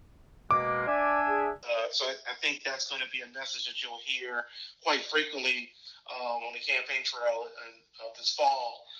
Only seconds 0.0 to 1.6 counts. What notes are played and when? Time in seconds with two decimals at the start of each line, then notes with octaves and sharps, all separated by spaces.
0.51 B2 G#3 A#3 D6
0.87 D4 D5 E5 G#5
1.29 G#4